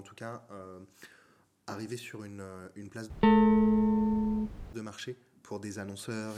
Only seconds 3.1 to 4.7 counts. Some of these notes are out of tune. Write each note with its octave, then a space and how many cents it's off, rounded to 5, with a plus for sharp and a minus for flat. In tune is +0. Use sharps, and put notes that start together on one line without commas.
A3 -40 A4 +40